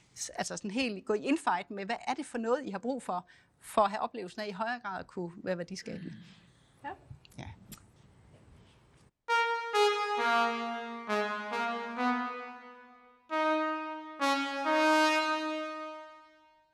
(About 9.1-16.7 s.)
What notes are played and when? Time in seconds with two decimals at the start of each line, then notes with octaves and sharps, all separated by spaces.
9.29 A#4
9.74 G#4
10.19 A#3
11.08 G#3
11.52 A#3
11.97 B3
13.32 D#4
14.21 C#4
14.66 D#4